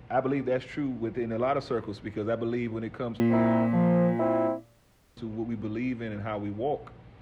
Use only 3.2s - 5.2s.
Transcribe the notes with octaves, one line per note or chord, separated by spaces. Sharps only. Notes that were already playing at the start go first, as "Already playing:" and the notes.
Already playing: A#2
C4 E4 A#4
F3
C4 E4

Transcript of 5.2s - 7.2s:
to what we believe in and how we walk,